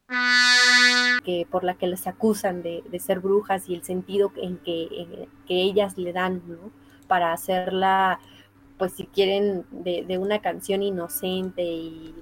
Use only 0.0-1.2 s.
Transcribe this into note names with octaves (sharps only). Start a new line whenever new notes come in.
B3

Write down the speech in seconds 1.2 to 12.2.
que, por la que les acusan de, de, ser brujas y el sentido en que, en que ellas le dan ¿no? para hacerla pues si quieren, de, de una canción inocente y,